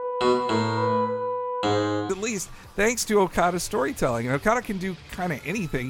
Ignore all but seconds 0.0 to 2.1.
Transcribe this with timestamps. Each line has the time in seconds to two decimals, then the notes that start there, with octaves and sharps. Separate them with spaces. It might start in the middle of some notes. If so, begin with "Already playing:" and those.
Already playing: B4
0.21 B2
0.49 A2 A#4
0.78 B4
1.07 B4
1.63 G#2 C5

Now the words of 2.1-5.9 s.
at least, thanks to Okada's storytelling. And Okada can do kind of anything.